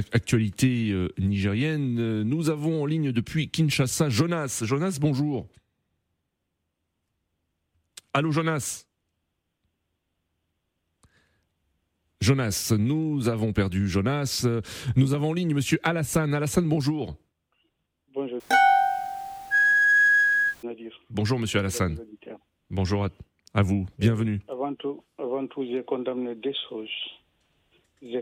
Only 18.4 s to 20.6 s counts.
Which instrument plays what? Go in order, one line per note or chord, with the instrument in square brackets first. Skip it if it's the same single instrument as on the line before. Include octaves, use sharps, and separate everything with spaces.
[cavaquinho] F#5 G5
[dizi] G#6